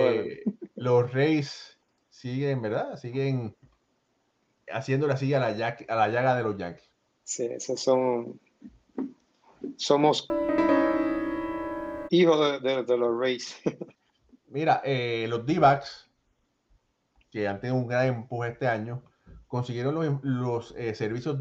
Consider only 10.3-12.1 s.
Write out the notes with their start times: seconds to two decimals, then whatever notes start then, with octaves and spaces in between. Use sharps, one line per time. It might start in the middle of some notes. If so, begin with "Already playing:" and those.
Already playing: D4 E4
10.49 D#4
10.58 E4
10.69 C#4 D#4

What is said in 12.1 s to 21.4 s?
hijos de, de, de los Rays. Mira, eh, los D-backs, que han tenido un gran empuje este año, consiguieron los, los eh, servicios